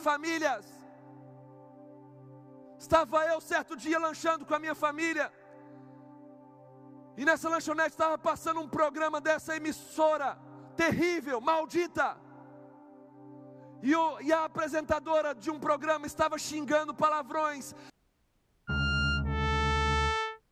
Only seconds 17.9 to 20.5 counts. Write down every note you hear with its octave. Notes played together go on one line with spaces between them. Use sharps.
D2 C#3 G#3 F6
A4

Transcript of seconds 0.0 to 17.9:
famílias. Estava eu certo dia lanchando com a minha família, e nessa lanchonete estava passando um programa dessa emissora terrível, maldita e, o, e a apresentadora de um programa estava xingando palavrões